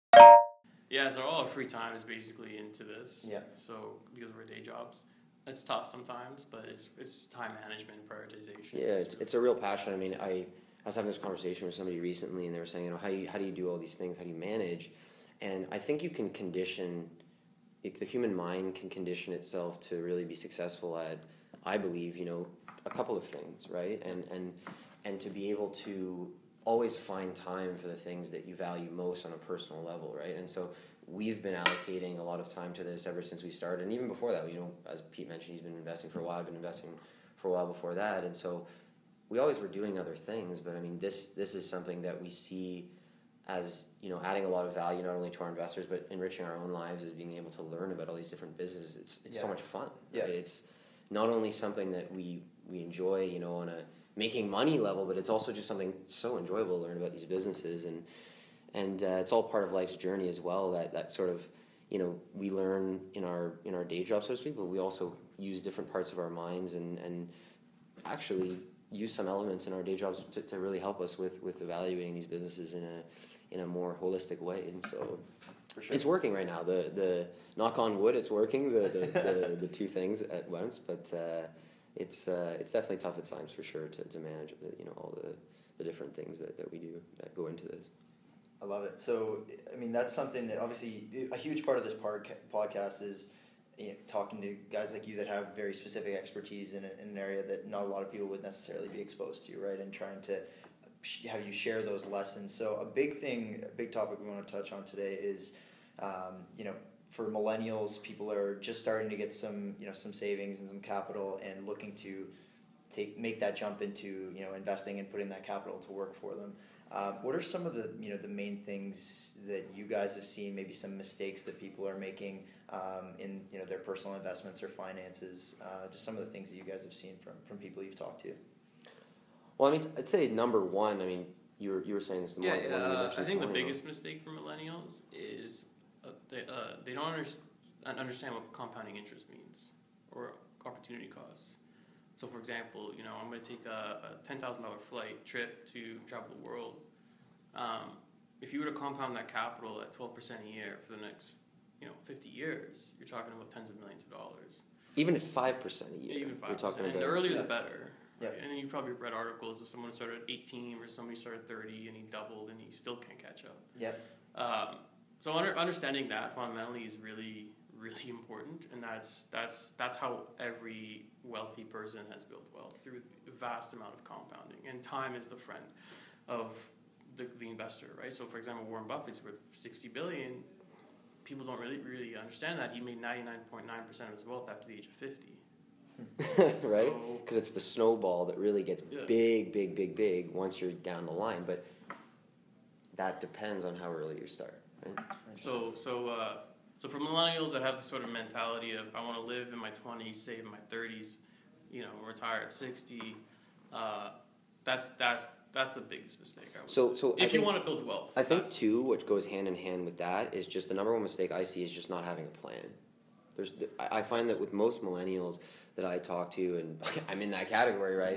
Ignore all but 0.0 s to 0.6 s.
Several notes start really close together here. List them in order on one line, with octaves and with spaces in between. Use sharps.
F5 D5 A#5